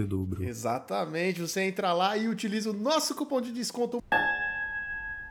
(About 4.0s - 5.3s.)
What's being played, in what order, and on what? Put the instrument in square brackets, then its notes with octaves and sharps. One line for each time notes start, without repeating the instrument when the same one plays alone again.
[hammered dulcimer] A5 [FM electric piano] G#6